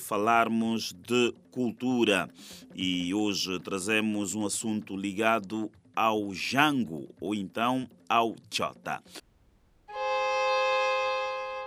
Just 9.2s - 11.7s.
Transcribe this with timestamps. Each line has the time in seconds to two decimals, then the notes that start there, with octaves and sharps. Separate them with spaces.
9.93 G#4 C5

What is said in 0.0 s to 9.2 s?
falarmos de cultura e hoje trazemos um assunto ligado ao jango ou então ao chota.